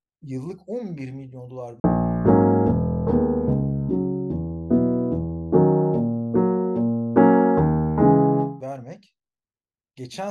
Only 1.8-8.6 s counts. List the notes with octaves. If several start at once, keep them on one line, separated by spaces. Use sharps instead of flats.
A#1
G#2 F#3 A#3 C#4
E1
D#2 D#3 G#3 B3
C#2
C#3 F#3
E2
B2 F#3 B3 E4
E2
D#3 F#3 C#4 F#4
A#2
F#3 A#3
A#2
F#3 A#3 C#4
D#2
C#3 E3 G#3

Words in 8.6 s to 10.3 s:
vermek geçen